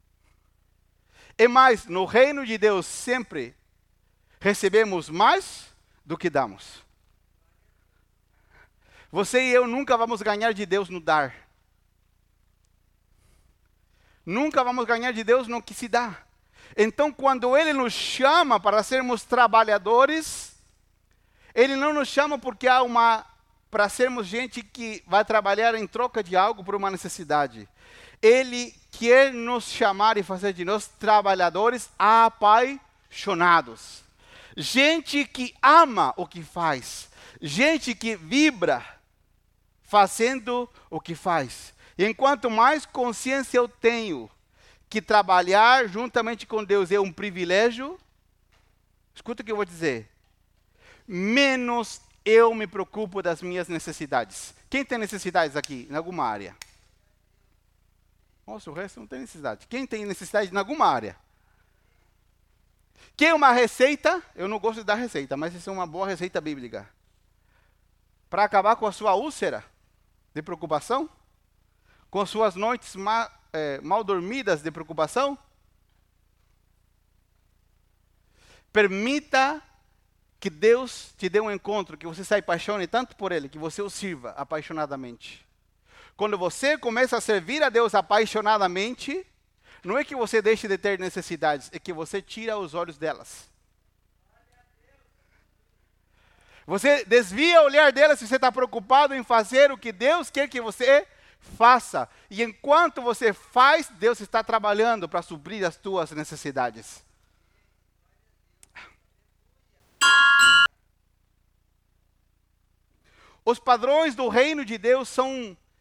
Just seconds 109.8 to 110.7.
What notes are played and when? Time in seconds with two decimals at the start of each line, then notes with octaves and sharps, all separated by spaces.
110.01 C6 C#6 F6 G#6 F7 G7
110.39 F6 F7 F#7